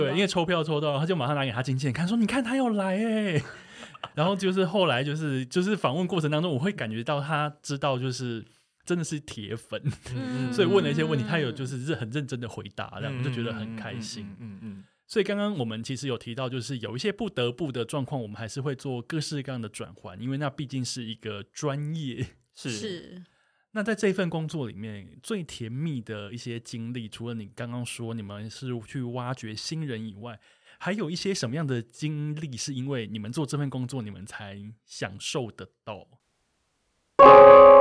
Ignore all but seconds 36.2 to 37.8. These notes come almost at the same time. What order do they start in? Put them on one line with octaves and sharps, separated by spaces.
C#5 C4 G#4 D5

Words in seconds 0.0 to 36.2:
对，因为抽票抽到，他就马上拿给他经纪人看，说你看他要来哎。然后就是后来就是就是访问过程当中，我会感觉到他知道就是真的是铁粉，嗯。所以问了一些问题，他有就是是很认真的回答，这样嗯。就觉得很开心。嗯嗯嗯。所以刚刚我们其实有提到，就是有一些不得不的状况，我们还是会做各式各样的转换，因为那毕竟是一个专业。是。是。那在这份工作里面，最甜蜜的一些经历，除了你刚刚说你们是去挖掘新人以外，还有一些什么样的经历是因为你们做这份工作，你们才享受得到？